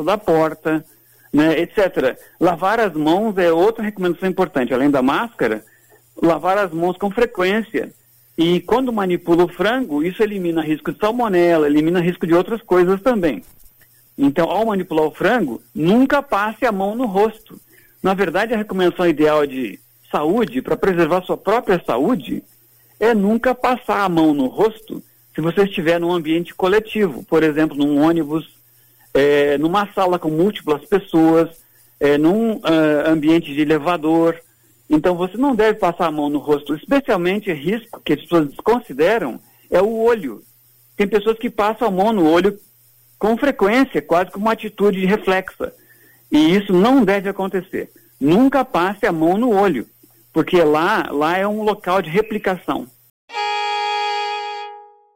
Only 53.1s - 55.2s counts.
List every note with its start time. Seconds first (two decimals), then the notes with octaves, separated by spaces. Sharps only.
53.31 G#4 A#4